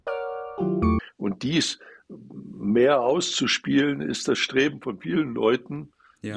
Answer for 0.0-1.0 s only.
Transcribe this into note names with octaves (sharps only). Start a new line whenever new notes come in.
A#4 C#5 D5 F#5 D6 F6
D#3 F#3 E4 F4 G4
E2 A3 C#6 D6 C#7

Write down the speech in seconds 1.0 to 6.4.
Und dies mehr auszuspielen, ist das Streben von vielen Leuten, ja.